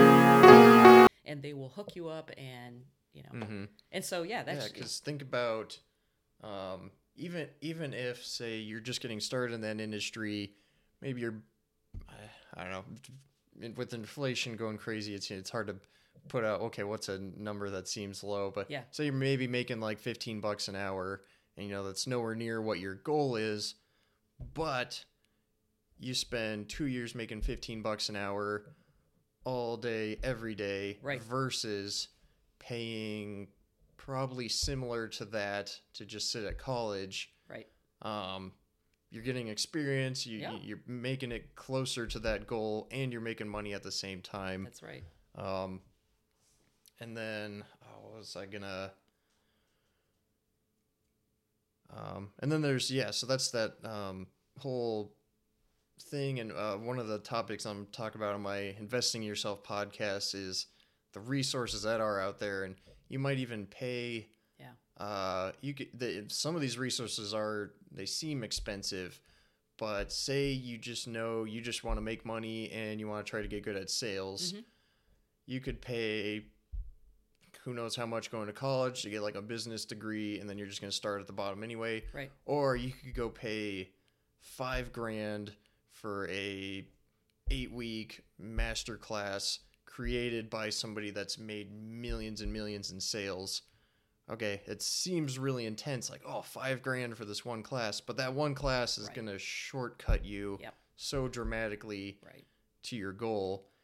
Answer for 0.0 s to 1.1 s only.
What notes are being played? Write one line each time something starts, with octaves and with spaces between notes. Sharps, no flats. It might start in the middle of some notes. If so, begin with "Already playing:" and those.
Already playing: C#3 F3 A#3 G#4
F#4
B2 A#3 G#4
F#4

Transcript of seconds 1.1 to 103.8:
and they will hook you up and you know. And so yeah, Mm-hmm. Yeah, that's because think about, um, even even if say you're just getting started in that industry, maybe you're, I, don't know, with inflation going crazy, it's it's hard to put out. Okay, what's a number that seems low? But Yeah. say you're maybe making like fifteen bucks an hour, and you know that's nowhere near what your goal is, but you spend two years making fifteen bucks an hour all day, every day, Right. versus paying probably similar to that to just sit at college. right. Um, you're getting experience. You, Yeah. You're making it closer to that goal, and you're making money at the same time. That's right. Um, and then oh, what was I gonna? Um, and then there's yeah, so that's that um, whole thing. And uh, one of the topics I'm talking about on my Investing in Yourself podcast is the resources that are out there, and you might even pay. Uh, you get the, some of these resources are they seem expensive, but say you just know you just want to make money and you want to try to get good at sales, you could pay who knows how much going to college to get like a business degree, and then you're just going to start at the bottom anyway. Right. Or you could go pay five grand for a eight week master class created by somebody that's made millions and millions in sales. Okay, it seems really intense, like, oh, five grand for this one class, but that one class is Right. going to shortcut you Yep. so dramatically Right. to your goal.